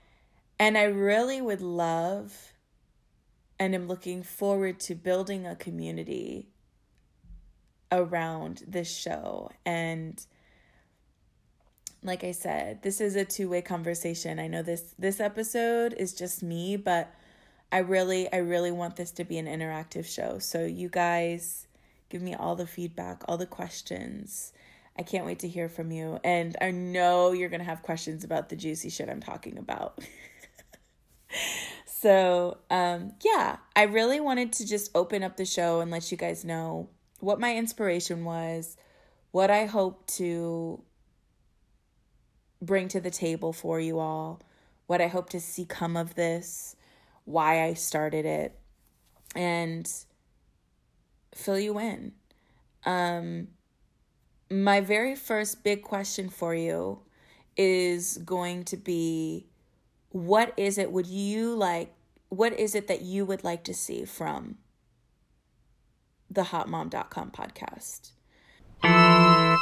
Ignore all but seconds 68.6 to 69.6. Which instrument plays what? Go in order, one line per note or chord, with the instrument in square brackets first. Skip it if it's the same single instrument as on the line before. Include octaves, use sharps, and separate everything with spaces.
[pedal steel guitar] E3 E4 A4 [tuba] F3 [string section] C6 E6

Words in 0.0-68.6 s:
and I really would love and am looking forward to building a community around this show. And like I said, this is a two-way conversation. I know this this episode is just me, but I really I really want this to be an interactive show. So you guys give me all the feedback, all the questions. I can't wait to hear from you. And I know you're going to have questions about the juicy shit I'm talking about. so, um, yeah, I really wanted to just open up the show and let you guys know what my inspiration was, what I hope to bring to the table for you all, what I hope to see come of this, why I started it, and fill you in. Um, my very first big question for you is going to be what is it would you like what is it that you would like to see from the hotmom.com podcast